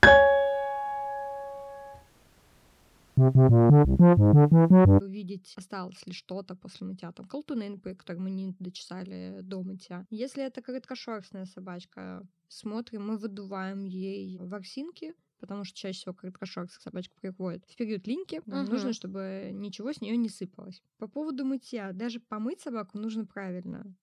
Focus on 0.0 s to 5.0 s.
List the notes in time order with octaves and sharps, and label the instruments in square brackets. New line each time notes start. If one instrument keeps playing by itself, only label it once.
[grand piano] C#5 G#5 G#6
[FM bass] C3
C3
A#2
D3
C2
F3
G#2
D3
E3
F#3
G2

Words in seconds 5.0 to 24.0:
увидеть, осталось ли что-то после мытья. Там колтуны, например, которые мы не дочесали до мытья. Если это короткошерстная собачка, смотрим, мы выдуваем ей ворсинки, потому что чаще всего короткошерстных собачек приводят в период линьки. Мгм. нужно, чтобы ничего с нее не сыпалось. По поводу мытья. Даже помыть собаку нужно правильно.